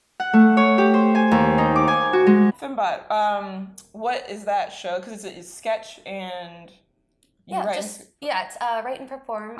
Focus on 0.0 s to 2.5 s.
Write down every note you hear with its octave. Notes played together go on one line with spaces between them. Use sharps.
F#5
A3
C#5
G4
C5
G#5
D#2
D#4
D6
G#5
F#4
G#3